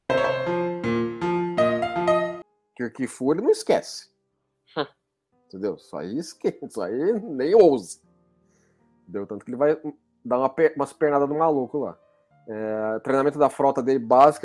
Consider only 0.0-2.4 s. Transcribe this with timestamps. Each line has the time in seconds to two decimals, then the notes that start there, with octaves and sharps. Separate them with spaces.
0.09 C3 C5
0.17 C#5
0.24 C5
0.46 F3
0.84 A#2
1.21 F3
1.57 A#2 D#5
1.82 F5
1.96 F3
2.07 D#5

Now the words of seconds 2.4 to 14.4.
Que for, ele não esquece. Entendeu? Isso aí esquece, isso aí nem ousa. Deu tanto que ele vai dar uma, umas pernadas no maluco lá. É, treinamento da frota dele básico,